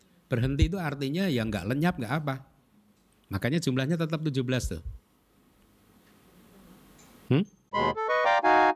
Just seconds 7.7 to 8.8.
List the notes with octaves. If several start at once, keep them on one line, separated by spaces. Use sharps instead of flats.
D#2 B2 G#3 B5 C6
A4
B4 D#5 C#6
D5 F5 G5 A#5 C6 D6
D#4 F#4 F5 G#5